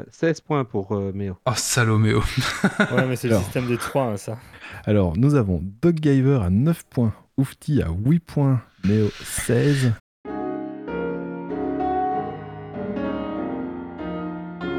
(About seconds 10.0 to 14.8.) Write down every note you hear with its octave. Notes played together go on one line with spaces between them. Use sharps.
C#3 G#3 D#4 F#4 G#4
C#3 F3 A#3 C#4 A#4
C#2 C#3 G#3 D#4 F#4
F#4
G#2 D#3 G#3
C2 A#2 G#3
C#4
D#4
F2 C3 F3 A#3 F4
F3 A#3 D#4 F4
C#3 F#3 F4